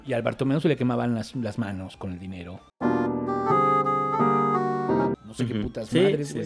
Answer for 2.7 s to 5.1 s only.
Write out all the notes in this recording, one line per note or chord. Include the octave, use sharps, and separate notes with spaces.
E2 B2 G3 A#3 D4 F4
G4
A4
D3 G3 C4 G#4
G#4
A4
D3 G3 A#3 G#4
F#4
F2 C3 E3 G3 A#3 D#4
C#4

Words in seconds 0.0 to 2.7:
y al Bartomeu se le quemaban las, las manos con el dinero.